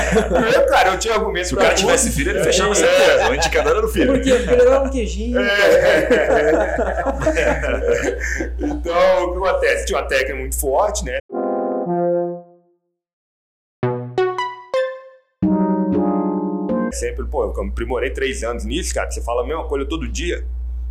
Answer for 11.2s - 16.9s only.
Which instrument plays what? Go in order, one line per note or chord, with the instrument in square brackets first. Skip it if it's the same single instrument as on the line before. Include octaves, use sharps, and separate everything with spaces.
[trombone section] G#3 B3 C4 F4 G4
F3
[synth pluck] B2
F#4
B5
C5 A6
[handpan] F#3 G3 D#4
D4 F4 G#4
A#3 C5